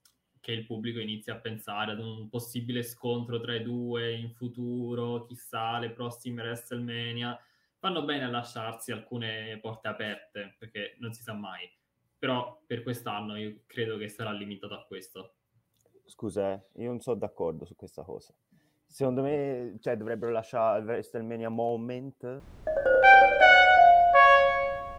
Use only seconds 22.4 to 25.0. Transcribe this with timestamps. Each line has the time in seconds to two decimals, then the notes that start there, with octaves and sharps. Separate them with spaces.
22.67 D#5
22.77 C#5
22.86 C5
22.95 B4
23.03 G5
23.13 B4
23.22 C#5
23.31 D5
23.41 D#5 F#5
23.77 F5
24.14 C#5